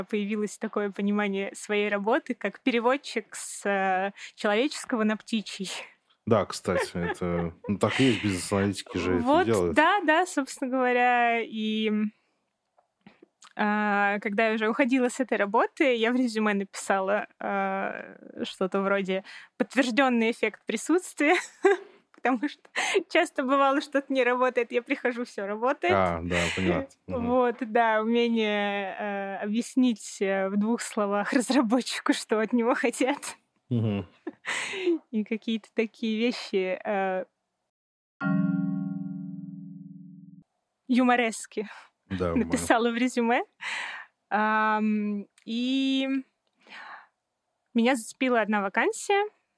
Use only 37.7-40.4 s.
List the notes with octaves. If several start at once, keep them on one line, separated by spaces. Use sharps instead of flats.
D#3 F3 G3 C#4 F6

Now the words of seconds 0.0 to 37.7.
появилось такое понимание своей работы, как переводчик с э, человеческого на птичий. Да, кстати, это ну, так и есть бизнес-аналитики же вот, это делают. Да, да, собственно говоря, и когда я уже уходила с этой работы, я в резюме написала а, что-то вроде подтвержденный эффект присутствия, потому что часто бывало, что-то не работает, я прихожу, все работает. А, да, понятно. Вот, да, умение э, объяснить в двух словах разработчику, что от него хотят. И какие-то такие вещи э,